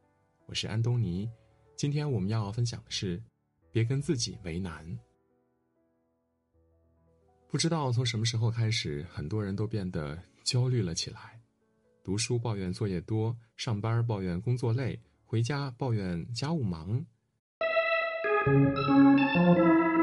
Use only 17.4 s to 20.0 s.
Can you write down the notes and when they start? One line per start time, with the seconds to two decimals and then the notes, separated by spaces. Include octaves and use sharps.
17.61 E5
18.24 G#4
18.46 C#3
18.76 E6
18.88 C#4
19.18 A5
19.35 F3
19.56 E4